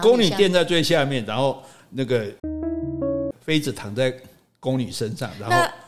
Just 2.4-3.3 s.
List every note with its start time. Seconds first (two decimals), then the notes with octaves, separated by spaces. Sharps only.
2.43 D#2 D#4
2.63 E4
2.83 C#3
3.01 C#4 C#5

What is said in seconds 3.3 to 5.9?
妃子躺在宫女身上，然后